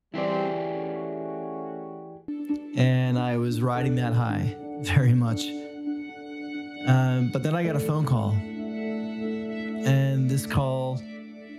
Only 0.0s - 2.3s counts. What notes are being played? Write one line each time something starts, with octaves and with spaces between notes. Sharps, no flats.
E3 G3 C4 E4 G4 G#4 B4 D5
A3 C#4 F#4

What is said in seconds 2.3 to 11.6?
And I was riding that high very much. Um, but then I got a phone call, and this call